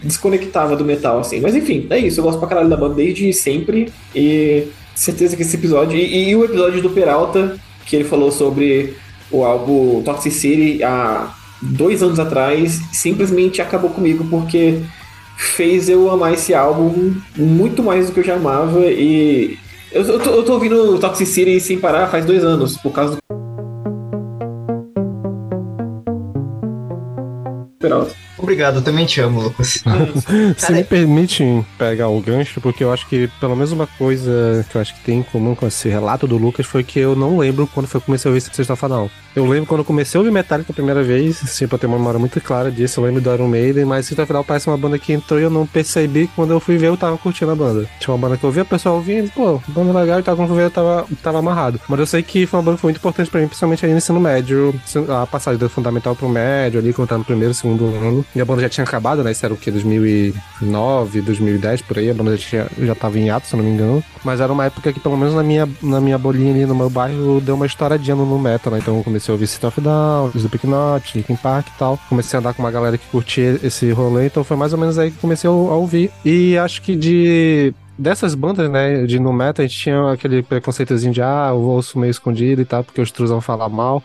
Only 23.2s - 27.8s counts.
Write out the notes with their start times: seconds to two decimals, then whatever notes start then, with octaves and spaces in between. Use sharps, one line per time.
23.30 A#2 G#3
23.58 G#3
23.86 G#3
24.13 G#3
24.41 A#3
24.69 A#3
24.96 A2 G3
25.04 A#2
25.13 A2
25.24 G3
25.52 F#3
25.79 A#3
26.07 G2 A#3
26.35 A2 C#3
26.62 B2 A3
26.90 F3
27.18 C4
27.46 C4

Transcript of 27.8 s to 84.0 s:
Peralta. Obrigado, eu também te amo, Lucas. Se me permite pegar o gancho, porque eu acho que pelo menos uma coisa que eu acho que tem em comum com esse relato do Lucas foi que eu não lembro quando foi que comecei a ouvir Sexta Fanal. Eu lembro quando eu comecei a ouvir Metallica a primeira vez, assim, pra ter uma memória muito clara disso, eu lembro do Iron Maiden, mas Sexta Final parece uma banda que entrou e eu não percebi que quando eu fui ver eu tava curtindo a banda. Tinha uma banda que eu via, o pessoal ouvindo, pô, banda legal e tal, quando eu vi eu tava, tava amarrado. Mas eu sei que foi uma banda que foi muito importante pra mim, principalmente aí no ensino médio, a passagem do fundamental pro médio, ali, quando eu tava no primeiro, segundo ano. E a banda já tinha acabado, né? Isso era o que? 2009, 2010, por aí, a banda já, tinha, já tava em ato, se eu não me engano. Mas era uma época que, pelo menos na minha, na minha bolinha ali no meu bairro, deu uma estouradinha no metal, né? Então eu comecei a ouvir System of Down, Slipknot, Linkin Park e tal. Comecei a andar com uma galera que curtia esse rolê, então foi mais ou menos aí que comecei a ouvir. E acho que de dessas bandas, né, de no metal, a gente tinha aquele preconceitozinho de, ah, eu ouço meio escondido e tal, porque os trus vão falar mal.